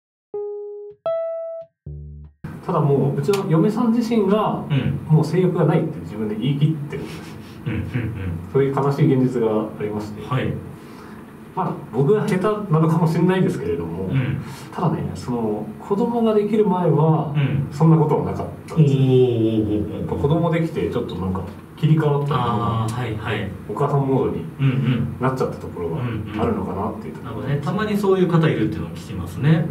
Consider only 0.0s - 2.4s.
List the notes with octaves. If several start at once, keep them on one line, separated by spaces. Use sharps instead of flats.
G#4
E5
D2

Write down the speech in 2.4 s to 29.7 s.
ただもううちの嫁さん自身がうん。うんもう性欲がないって自分で言い切ってるんですうんうんそういう悲しい現実がありまして、うんはいまあ僕が下手なのかもしれないですけれども、うん。ただねその子供ができる前はうん。そんなことはなかったおんですよ、ーやっぱ子供できてちょっとなんか切り替わったのがはいはい。お母さんモードにうんうん。なっちゃったところがあるのかなっていうところ。なるほどね。たまにそういう方いるっていうのを聞きますね。